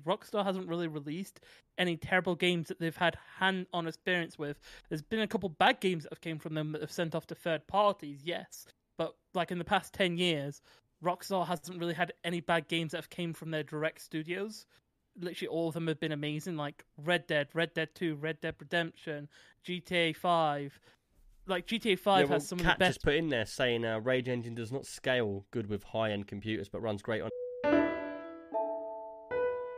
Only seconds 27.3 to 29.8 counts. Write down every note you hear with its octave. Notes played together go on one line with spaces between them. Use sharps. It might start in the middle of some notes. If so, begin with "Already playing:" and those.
Already playing: B4
D4
E4
D4 A4 E5 A5
B4